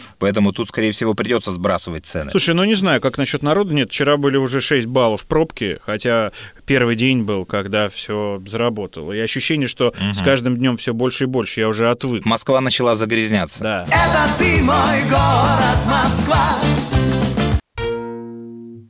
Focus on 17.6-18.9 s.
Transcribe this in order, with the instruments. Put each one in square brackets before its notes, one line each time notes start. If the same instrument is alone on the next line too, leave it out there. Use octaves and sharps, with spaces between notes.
[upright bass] A#2 [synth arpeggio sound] A#4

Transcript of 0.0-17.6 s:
Поэтому тут, скорее всего, придется сбрасывать цены. Слушай, ну не знаю, как насчет народу. Нет, вчера были уже 6 баллов пробки, хотя первый день был, когда все заработало. И ощущение, что угу. с каждым днем все больше и больше. Я уже отвык. Москва начала загрязняться. Да. Это ты мой город, Москва.